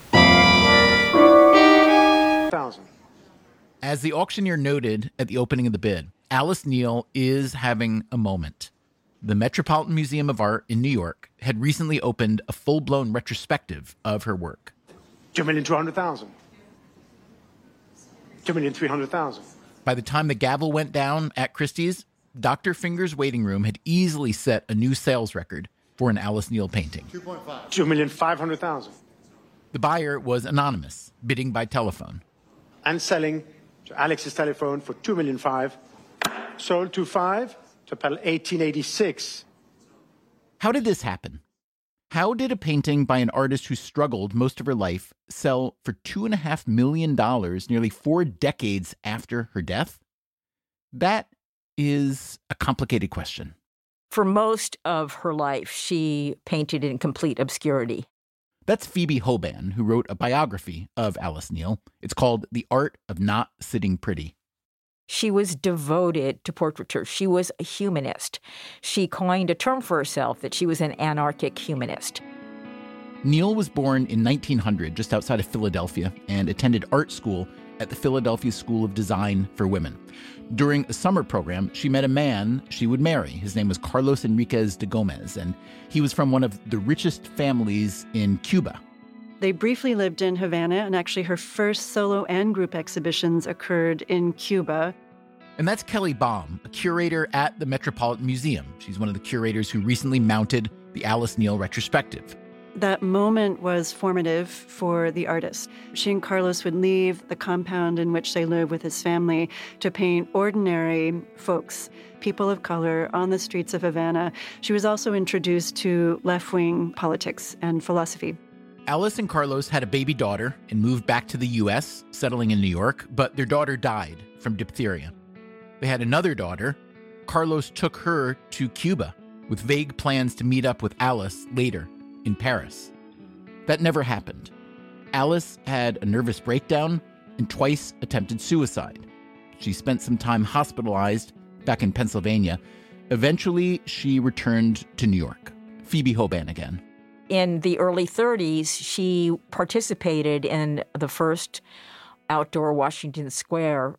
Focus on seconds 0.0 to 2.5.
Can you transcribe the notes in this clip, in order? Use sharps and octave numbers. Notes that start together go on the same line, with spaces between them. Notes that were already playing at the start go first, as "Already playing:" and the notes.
D#1 F2 E5 F5 B5 D6
D4 A#4
D4 E4 F4 C5 D5 F#5 C#6 D6
D#4 G4 D#5
G#5